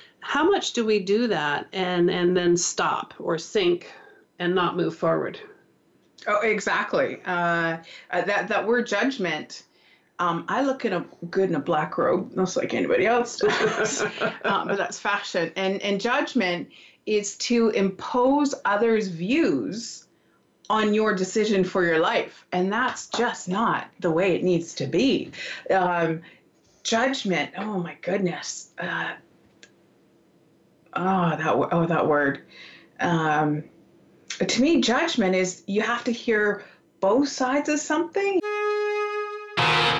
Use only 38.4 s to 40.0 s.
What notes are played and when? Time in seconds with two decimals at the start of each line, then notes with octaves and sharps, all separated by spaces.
38.41 G#4
39.58 D#1 A#2